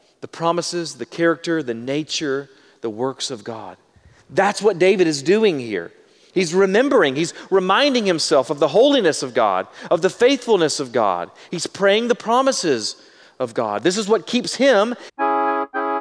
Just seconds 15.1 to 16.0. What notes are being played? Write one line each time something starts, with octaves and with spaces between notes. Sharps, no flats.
C#4 E4 G#4 G#5
G#5
C#4 E4 G#4 G5